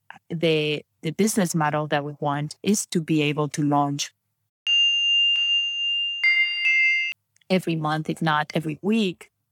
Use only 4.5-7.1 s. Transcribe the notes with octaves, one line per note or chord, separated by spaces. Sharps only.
F7
F7
C7
E7